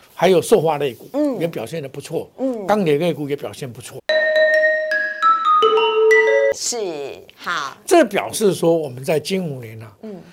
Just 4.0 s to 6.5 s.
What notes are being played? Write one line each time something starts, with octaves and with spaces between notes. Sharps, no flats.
D#5
D#5
A#6
G#6
E6
D#6
A4
A#5
B6
C#5